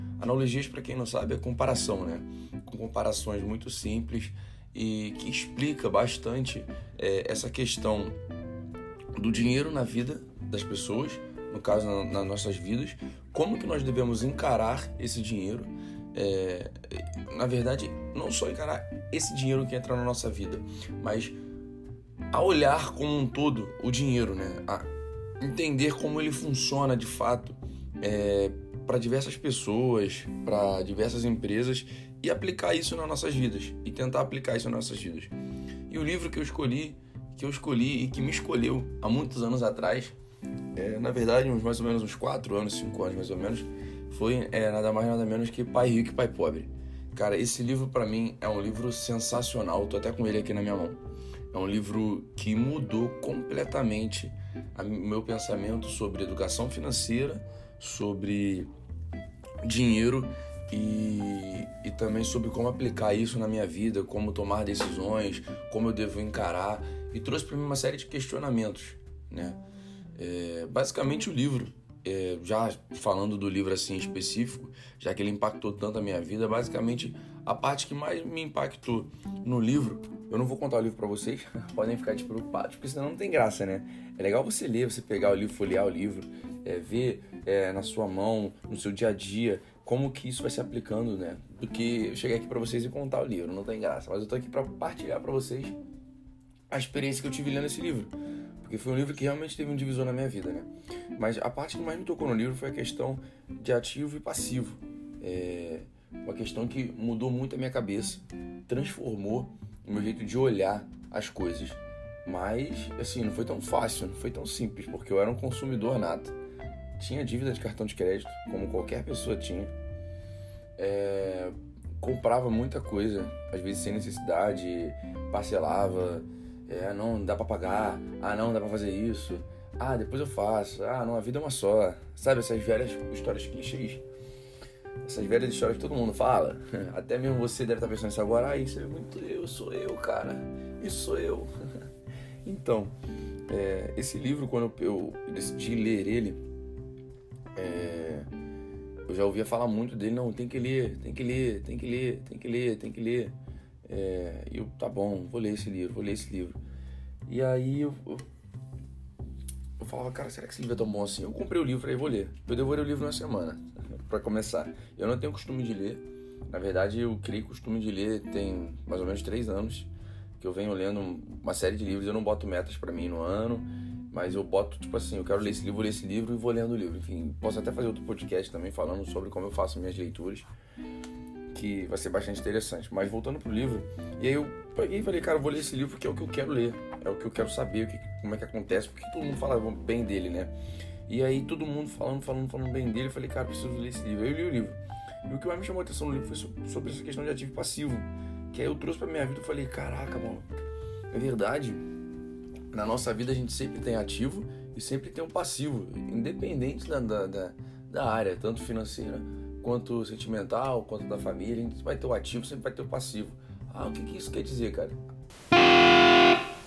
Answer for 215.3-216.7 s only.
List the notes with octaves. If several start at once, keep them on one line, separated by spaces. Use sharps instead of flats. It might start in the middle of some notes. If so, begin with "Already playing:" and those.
F4 G4